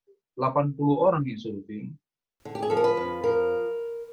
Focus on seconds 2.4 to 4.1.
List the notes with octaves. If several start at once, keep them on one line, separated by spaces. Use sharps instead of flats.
D3
G4
G#4
F3 A4
A#4
B4
F2
F3 A#4